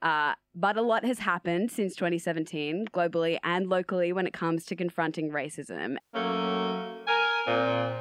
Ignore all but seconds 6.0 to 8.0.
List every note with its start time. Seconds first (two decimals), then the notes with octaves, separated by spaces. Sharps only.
6.14 F#3 A3 A#3 C#4
7.07 A#4 G#5
7.46 A#2 C4